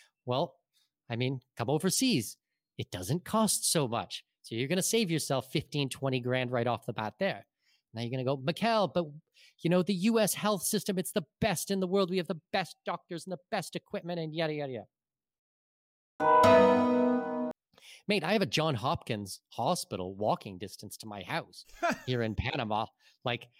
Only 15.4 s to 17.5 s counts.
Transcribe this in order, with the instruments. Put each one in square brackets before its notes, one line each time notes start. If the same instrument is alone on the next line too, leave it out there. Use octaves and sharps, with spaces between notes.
[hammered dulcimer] D#3 B4
[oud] B3 E5